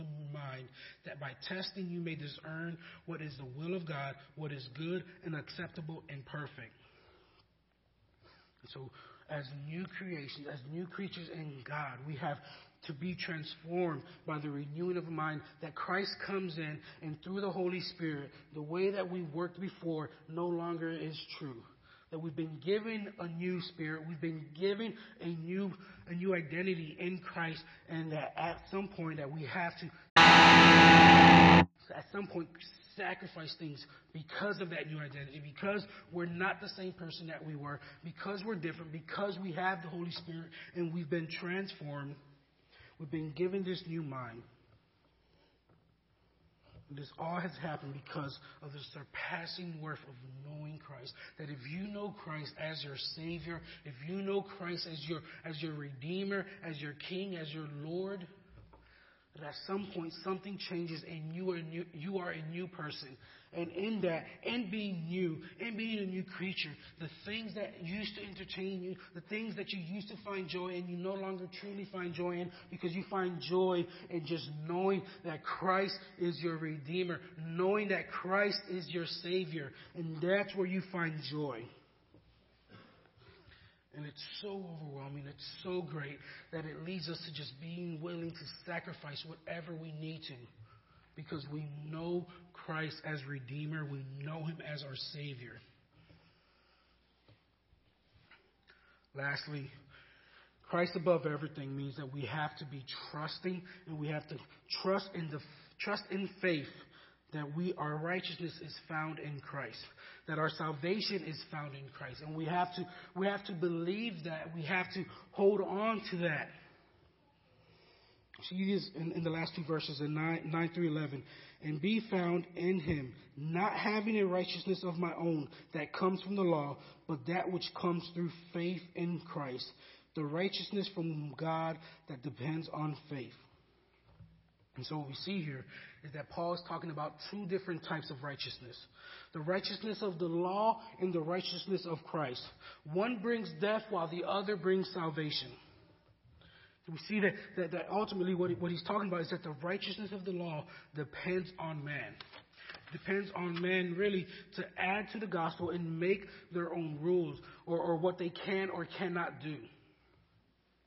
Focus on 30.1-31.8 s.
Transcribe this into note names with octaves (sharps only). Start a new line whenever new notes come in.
F2 E3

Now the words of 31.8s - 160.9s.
at some point sacrifice things because of that new identity, because we're not the same person that we were, because we're different, because we have the Holy Spirit and we've been transformed, we've been given this new mind. This all has happened because of the surpassing worth of knowing Christ. That if you know Christ as your Savior, if you know Christ as your, as your Redeemer, as your King, as your Lord, that at some point something changes and you are, new, you are a new person. And in that, and being new, and being a new creature, the things that used to entertain you, the things that you used to find joy in, you no longer truly find joy in because you find joy in just knowing that Christ is your Redeemer, knowing that Christ is your Savior. And that's where you find joy. And it's so overwhelming, it's so great that it leads us to just being willing to sacrifice whatever we need to because we know Christ as Redeemer, we know Him as our Savior. Lastly, Christ above everything means that we have to be trusting and we have to trust in the trust in faith that we our righteousness is found in Christ, that our salvation is found in Christ, and we have to we have to believe that we have to hold on to that. See this in, in the last two verses in 9, 9 through 11. And be found in him, not having a righteousness of my own that comes from the law, but that which comes through faith in Christ, the righteousness from God that depends on faith. And so what we see here is that Paul is talking about two different types of righteousness. The righteousness of the law and the righteousness of Christ. One brings death while the other brings salvation. We see that, that, that ultimately what, what he's talking about is that the righteousness of the law depends on man. Depends on man really to add to the gospel and make their own rules or, or what they can or cannot do.